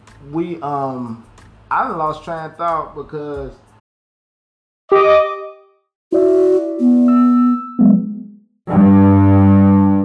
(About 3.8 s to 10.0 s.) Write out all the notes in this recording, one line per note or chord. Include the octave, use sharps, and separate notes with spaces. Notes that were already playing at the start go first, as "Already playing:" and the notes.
G4 D#5 D6
E4 F#4 D5 E5
B3
E6
F#3 G#3 B3
G2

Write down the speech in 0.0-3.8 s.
we um, I lost train of thought because